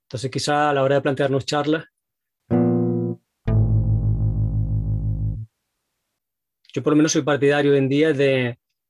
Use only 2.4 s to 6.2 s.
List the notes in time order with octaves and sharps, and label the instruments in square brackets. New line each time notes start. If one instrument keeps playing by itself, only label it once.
[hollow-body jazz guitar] A#2 F3 B3
[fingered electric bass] G#1 [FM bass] A2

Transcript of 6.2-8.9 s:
yo por lo menos soy partidario hoy en día de